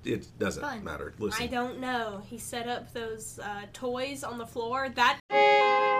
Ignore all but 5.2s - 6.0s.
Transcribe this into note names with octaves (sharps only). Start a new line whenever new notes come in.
G#4 C#5
C5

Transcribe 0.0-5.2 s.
it doesn't Fun. matter. Listen, I don't know. He set up those uh, toys on the floor. That